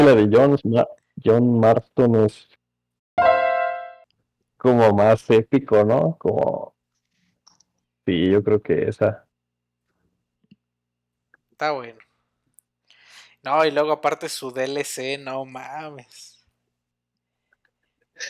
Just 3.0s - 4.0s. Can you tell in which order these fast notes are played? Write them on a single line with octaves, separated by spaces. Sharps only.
F5 C5 E5